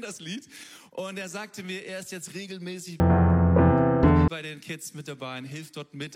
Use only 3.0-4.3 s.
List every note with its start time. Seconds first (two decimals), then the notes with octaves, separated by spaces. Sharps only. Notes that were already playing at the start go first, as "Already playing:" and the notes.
Already playing: F2 C3 E3 B3
3.10 E2
3.56 C3 E3 B3
4.03 E2 D3